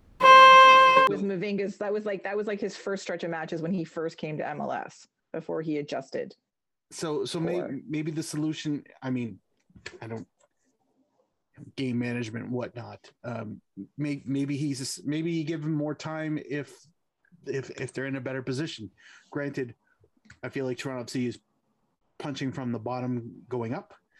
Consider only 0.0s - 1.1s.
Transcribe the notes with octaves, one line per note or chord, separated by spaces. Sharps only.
C5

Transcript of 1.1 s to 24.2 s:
was Mavinga's. That was like that was like his first stretch of matches when he first came to MLS before he adjusted. so so maybe maybe the solution, I mean, I don't game management whatnot. Um may, maybe he's maybe you give him more time if if if they're in a better position. Granted, I feel like Toronto FC is punching from the bottom going up.